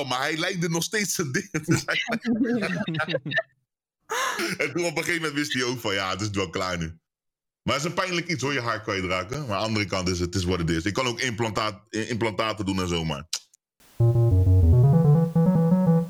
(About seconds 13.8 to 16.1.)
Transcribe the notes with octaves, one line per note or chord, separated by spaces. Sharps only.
A#2
A#2
F#2
F#2
E2
B2
C#3
E3
D3
E3
E3
F#3
E3
F#3
E3